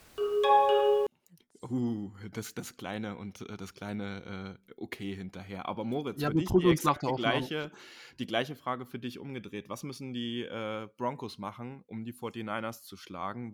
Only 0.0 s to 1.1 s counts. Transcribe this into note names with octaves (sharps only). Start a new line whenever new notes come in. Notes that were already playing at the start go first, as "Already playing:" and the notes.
G#4
C#5 G#5 C#6
G#4